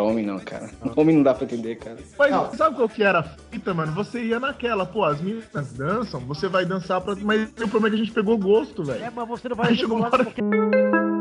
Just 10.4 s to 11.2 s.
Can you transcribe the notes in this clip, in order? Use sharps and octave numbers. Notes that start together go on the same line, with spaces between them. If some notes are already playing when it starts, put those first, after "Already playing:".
Already playing: G#3
A4
C5
E4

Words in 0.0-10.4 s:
homem não, cara. Homem não dá pra entender, cara. Mas Não. sabe qual que era a fita, mano? Você ia naquela, pô, as meninas dançam, você vai dançar pra. Mas o problema é que a gente pegou gosto, É, velho. mas você não vai chegou uma hora- porque